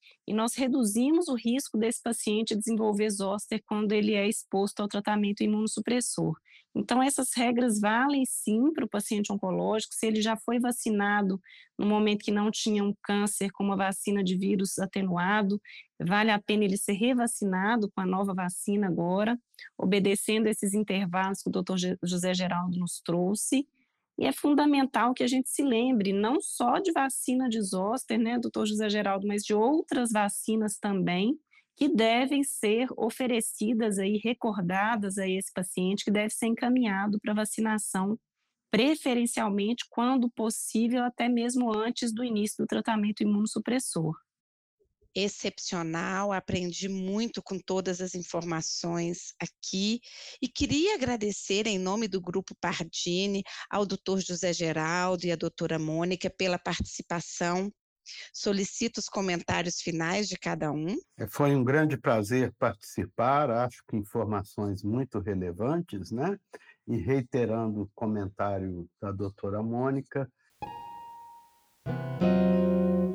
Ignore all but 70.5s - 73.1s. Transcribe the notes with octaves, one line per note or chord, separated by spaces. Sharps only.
G#5 A#5
C3 E3 B3
E2 F#3 C4 F4 F#4 D#5